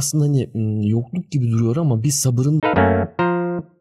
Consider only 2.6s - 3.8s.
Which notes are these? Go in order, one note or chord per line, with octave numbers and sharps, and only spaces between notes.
D#4 A4 B4 F5
F#2 A3 A#3 C#4
F3 C5 A#5